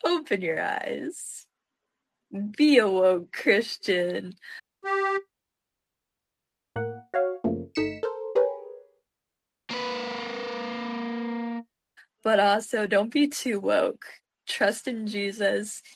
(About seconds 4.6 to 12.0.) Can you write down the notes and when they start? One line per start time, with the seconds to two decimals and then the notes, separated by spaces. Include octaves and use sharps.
4.85 G4
6.76 A2 A#3 F#5
7.14 F#4 C#5 F5
7.44 F#2 C#3 F3 A3 A#3
7.75 G1 A3 D#4 B6 C#7 E7
8.03 A4 A#4 C5
8.35 G4 G#4 A#4 B4 C#5
9.70 A#3 B4